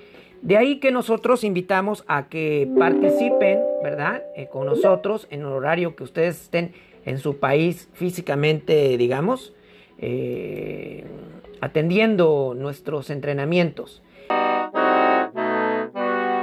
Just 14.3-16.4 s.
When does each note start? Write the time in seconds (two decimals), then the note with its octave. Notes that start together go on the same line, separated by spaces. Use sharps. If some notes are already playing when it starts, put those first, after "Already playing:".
Already playing: G3 B3 D#4 F#4
14.74 A2 G3 C4 D#4 F#4
15.34 B2 A3 D#4
15.95 G3 B3 F#4